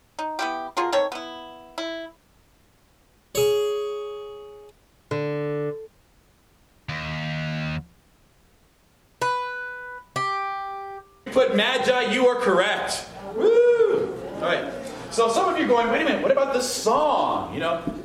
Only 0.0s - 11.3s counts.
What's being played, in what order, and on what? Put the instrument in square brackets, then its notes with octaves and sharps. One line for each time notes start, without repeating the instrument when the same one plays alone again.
[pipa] D#4
B3 E4 G4
B2 F4 G#4 A#4
D#3 C4 A4 C#5
B3 E4
E4
[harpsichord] G#4 C#5
[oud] D3
[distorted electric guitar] D#2
[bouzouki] B4
G4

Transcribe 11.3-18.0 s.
put Magi, you are correct. Woo! All right. So some of you are going, wait a minute, what about this song? You know,